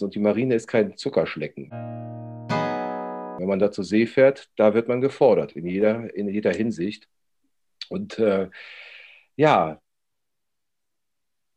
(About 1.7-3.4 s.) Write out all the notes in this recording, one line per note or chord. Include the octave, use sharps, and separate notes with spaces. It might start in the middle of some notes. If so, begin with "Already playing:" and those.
Already playing: A#2 A#3 D#4
F#3 B3 D#4 G#4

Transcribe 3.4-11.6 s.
Wenn man da zur See fährt, da wird man gefordert, in jeder, in jeder Hinsicht. Und äh, ja,